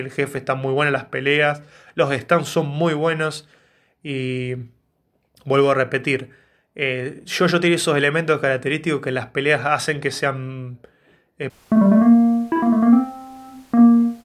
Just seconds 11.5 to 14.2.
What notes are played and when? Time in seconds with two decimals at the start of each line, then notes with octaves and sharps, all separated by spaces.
11.72 A3
11.81 G3
11.91 A3
12.01 A#3
12.52 E4
12.62 A#3
12.72 A3
12.82 A#3
12.93 C4
13.73 A#3